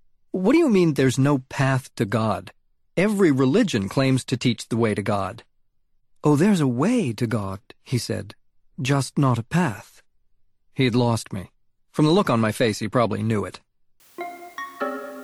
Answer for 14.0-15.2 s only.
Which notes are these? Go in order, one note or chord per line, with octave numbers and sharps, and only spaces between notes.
F4 F5
C#6 A#6
C4 G#4 C#5 D5 E6 F6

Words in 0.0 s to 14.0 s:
What do you mean there's no path to God? Every religion claims to teach the way to God. Oh, there's a way to God, he said, just not a path. He had lost me. From the look on my face, he probably knew it.